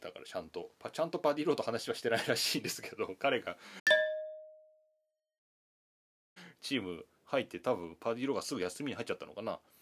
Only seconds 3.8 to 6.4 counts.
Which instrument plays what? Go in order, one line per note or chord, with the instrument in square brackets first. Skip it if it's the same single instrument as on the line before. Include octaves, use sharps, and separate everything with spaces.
[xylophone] D#5 A6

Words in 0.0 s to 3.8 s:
だからちゃんと。ちゃんとパディローと話はしてないらしいんですけど 彼が